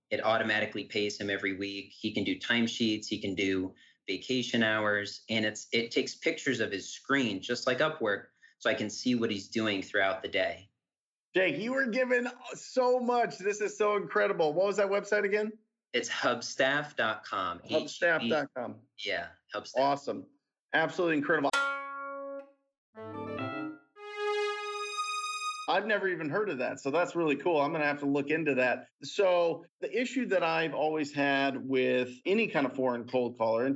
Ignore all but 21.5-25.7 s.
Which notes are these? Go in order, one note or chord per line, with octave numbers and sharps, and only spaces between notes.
C#4
G#2 A3
D#1 A4 D5 D6
G#3 A4 D5
A2 C3 C4 E5 F5
C#3 D#4
G#4
D#6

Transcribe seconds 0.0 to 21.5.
It automatically pays him every week. He can do timesheets, he can do vacation hours, and it's it takes pictures of his screen just like Upwork, so I can see what he's doing throughout the day. Jake, you were given so much. This is so incredible. What was that website again? It's hubstaff.com. Hubstaff.com. Yeah, Hubstaff. Awesome. Absolutely incredible.